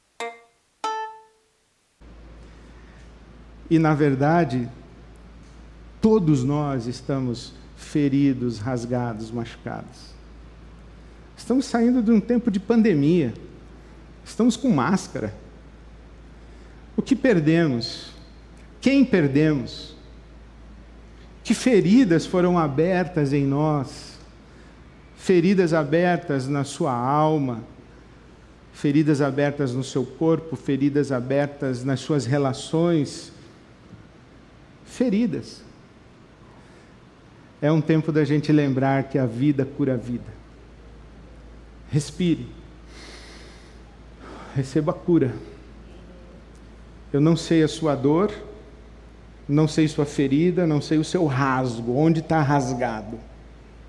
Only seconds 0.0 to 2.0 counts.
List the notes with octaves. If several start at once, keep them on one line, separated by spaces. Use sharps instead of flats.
A#3
A4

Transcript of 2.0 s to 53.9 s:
E, na verdade, todos nós estamos feridos, rasgados, machucados. Estamos saindo de um tempo de pandemia. Estamos com máscara. O que perdemos? Quem perdemos? Que feridas foram abertas em nós? Feridas abertas na sua alma, feridas abertas no seu corpo, feridas abertas nas suas relações. Feridas. É um tempo da gente lembrar que a vida cura a vida. Respire. Receba a cura. Eu não sei a sua dor, não sei sua ferida, não sei o seu rasgo, onde está rasgado.